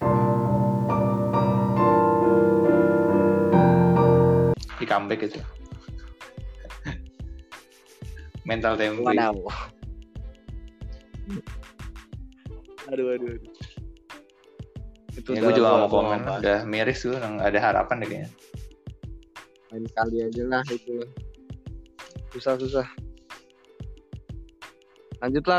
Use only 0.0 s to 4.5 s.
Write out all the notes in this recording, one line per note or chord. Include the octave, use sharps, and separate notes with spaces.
C2 A#2 G3 D4 A5 C6
C2 A#2 G3 D4
C2 A#2 G3 D4 A#5 D6
C2 A#2 G3 D4 A#5 D6
G2 E3 A#3 D4 F4 A5 C6
G2 E3 A#3 D4 F4
G2 E3 A#3 D4 F4
G2 E3 A#3 D4 F4
F2 C3 F3 A#3 D4 G5 A#5
F2 C3 F3 A#3 D4 A#5 D6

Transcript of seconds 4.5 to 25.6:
Di comeback gitu. Mental tempo. Wadaw. aduh aduh aduh. itu Ya, gue juga gak mau komen, udah miris nggak ada harapan deh kayaknya. Main kali aja lah itu susah susah lanjutlah